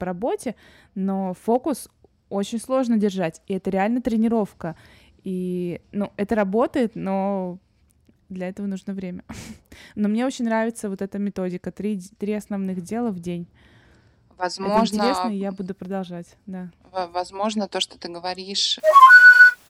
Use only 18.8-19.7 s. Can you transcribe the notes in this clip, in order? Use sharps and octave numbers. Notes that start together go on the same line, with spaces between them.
D#5
C#6
C6
F#6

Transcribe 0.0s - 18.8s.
работе, но фокус очень сложно держать. И это реально тренировка. И, ну, это работает, но для этого нужно время. Но мне очень нравится вот эта методика. Три, три основных дела в день. Возможно, это интересно, и я буду продолжать, да. Возможно, то, что ты говоришь,